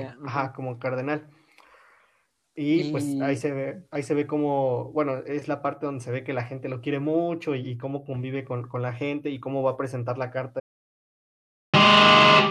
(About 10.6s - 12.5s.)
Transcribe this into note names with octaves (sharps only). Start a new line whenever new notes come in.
G#3 G4